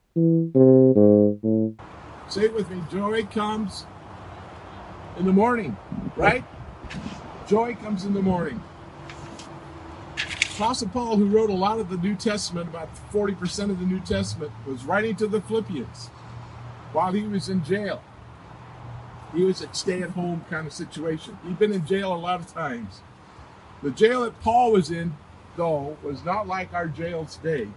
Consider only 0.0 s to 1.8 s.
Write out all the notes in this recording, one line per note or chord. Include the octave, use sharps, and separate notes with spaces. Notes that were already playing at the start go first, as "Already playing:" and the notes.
E3
C3
G#2
A2